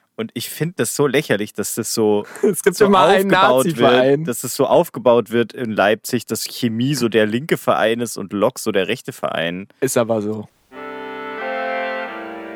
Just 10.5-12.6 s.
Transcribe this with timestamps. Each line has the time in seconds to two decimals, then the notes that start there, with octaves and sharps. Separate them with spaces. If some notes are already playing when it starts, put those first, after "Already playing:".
10.72 C3 G3 D4 A4
11.38 A3 C4 G4 C5 F5
12.04 A2 G3 A#3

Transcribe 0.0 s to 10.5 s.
Und ich finde das so lächerlich, dass das so, Es gibt so immer einen aufgebaut Nazi-Verein. wird, dass es so aufgebaut wird in Leipzig, dass Chemie so der linke Verein ist und Lok so der rechte Verein. Ist aber so.